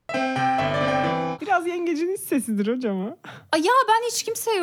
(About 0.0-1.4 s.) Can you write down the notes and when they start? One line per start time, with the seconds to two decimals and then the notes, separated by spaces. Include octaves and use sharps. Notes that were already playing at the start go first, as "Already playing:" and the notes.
0.09 E5
0.14 C4 G5
0.36 C3 G5
0.58 G1 E5
0.74 D5
0.81 C4
0.88 G5
1.04 E3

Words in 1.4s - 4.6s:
Biraz yengecin hiç sesidir hocam. Ay ya ben hiç kimseye